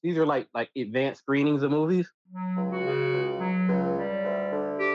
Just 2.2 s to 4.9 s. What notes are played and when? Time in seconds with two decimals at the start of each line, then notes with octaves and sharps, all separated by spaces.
2.28 F#3
2.56 C#2
2.70 F#4
2.84 C#3
3.12 C#2
3.40 F#3
3.67 C#2
3.96 G3
4.24 D2
4.52 D3
4.79 G4